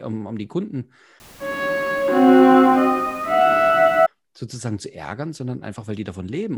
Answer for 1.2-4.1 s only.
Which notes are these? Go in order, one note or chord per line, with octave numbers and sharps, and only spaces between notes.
C#5
C4 F#4
D#5
E5 F#5